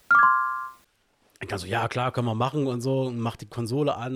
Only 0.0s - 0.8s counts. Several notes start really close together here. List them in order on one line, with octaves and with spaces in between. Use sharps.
F6 D6 G#6 C6